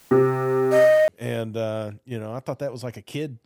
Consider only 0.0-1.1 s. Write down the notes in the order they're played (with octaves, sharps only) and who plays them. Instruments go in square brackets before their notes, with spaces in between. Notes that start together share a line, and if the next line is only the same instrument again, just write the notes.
[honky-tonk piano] C3
[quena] D#5